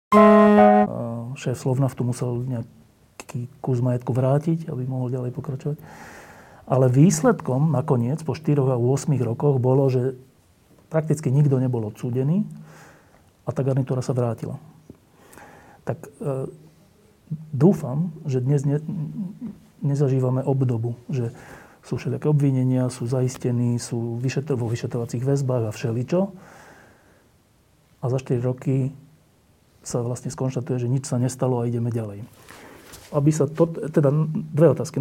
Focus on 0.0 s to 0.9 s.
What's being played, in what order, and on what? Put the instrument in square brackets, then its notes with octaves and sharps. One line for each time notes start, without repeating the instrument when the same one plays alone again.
[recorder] G#3 [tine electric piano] E5 C6
[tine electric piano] D#5 F#5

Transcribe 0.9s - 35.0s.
Šéf Slovnaftu musel nejaký kus majetku vrátiť, aby mohol ďalej pokračovať. Ale výsledkom nakoniec, po 4 a 8 rokoch, bolo, že prakticky nikto nebol odsúdený a tá garnitúra sa vrátila. Tak e, dúfam, že dnes ne, nezažívame obdobu, že sú všelijaké obvinenia, sú zaistení, sú vyšetr- vo vyšetrovacích väzbách a všeličo. A za 4 roky sa vlastne skonštatuje, že nič sa nestalo a ideme ďalej. Aby sa to, teda dve otázky.